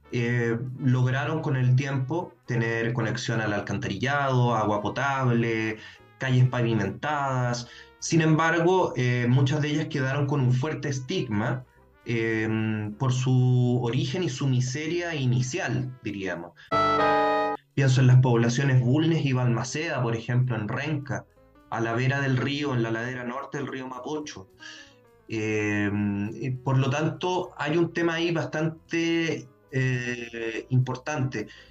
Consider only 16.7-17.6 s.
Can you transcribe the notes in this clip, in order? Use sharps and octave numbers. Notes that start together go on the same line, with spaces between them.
G1 E5
B4 C5 D#5 G#5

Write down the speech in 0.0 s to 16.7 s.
eh, lograron con el tiempo tener conexión al alcantarillado, agua potable, calles pavimentadas. Sin embargo, eh, muchas de ellas quedaron con un fuerte estigma em, por su origen y su miseria inicial, diríamos.